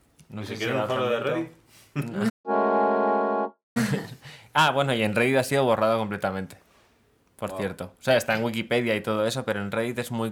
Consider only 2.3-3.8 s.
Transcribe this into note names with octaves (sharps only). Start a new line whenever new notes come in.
G#3 A3 C#4 F#4 A#4 G#5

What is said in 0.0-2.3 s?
No ¿Ni sé siquiera si un lo foro de Reddit?